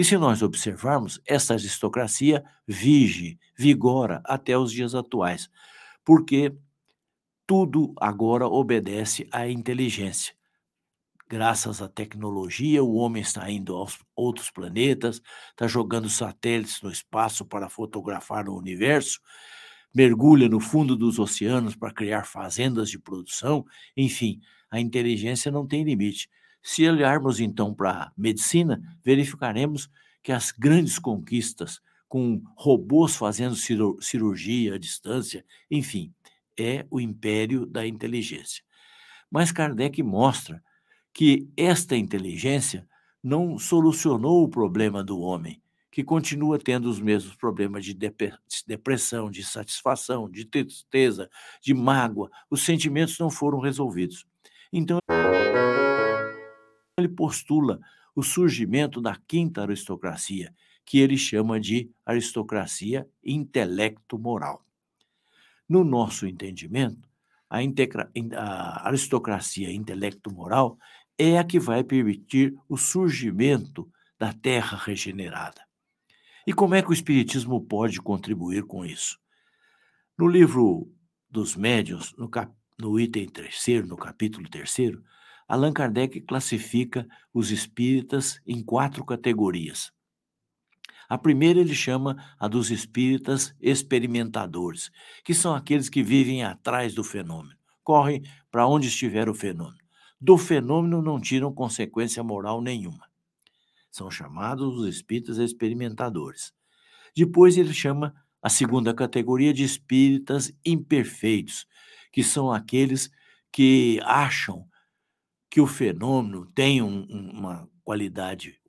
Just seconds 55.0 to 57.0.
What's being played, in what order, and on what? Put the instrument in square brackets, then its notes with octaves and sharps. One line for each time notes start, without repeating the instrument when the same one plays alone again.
[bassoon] E2 [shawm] D#4
[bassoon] F#2
[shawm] D#4
[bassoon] G#2
[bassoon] B2 [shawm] C#4
[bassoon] C#3
A2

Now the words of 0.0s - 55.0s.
se nós observarmos, essa aristocracia vige, vigora até os dias atuais, porque tudo agora obedece à inteligência. Graças à tecnologia, o homem está indo aos outros planetas, está jogando satélites no espaço para fotografar o universo, mergulha no fundo dos oceanos para criar fazendas de produção, enfim, a inteligência não tem limite. Se olharmos então para a medicina, verificaremos que as grandes conquistas, com robôs fazendo cirurgia à distância, enfim, é o império da inteligência. Mas Kardec mostra que esta inteligência não solucionou o problema do homem, que continua tendo os mesmos problemas de depressão, de satisfação, de tristeza, de mágoa. Os sentimentos não foram resolvidos. Então